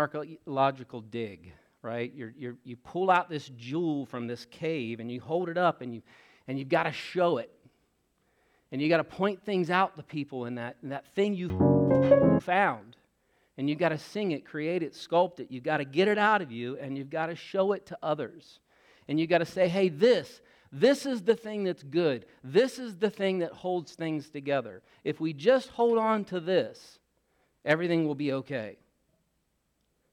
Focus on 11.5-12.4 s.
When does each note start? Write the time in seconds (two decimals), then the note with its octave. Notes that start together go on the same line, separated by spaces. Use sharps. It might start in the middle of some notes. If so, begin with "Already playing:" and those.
Already playing: F#2
11.59 C#3 F#3 A#3 D4
11.91 C#3 C5
12.11 C#5
12.22 E3 G#3 C4